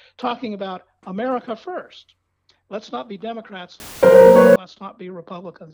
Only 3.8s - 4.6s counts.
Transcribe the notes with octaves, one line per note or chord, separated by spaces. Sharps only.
F#3 A#4 C5
A#3
B4 C#5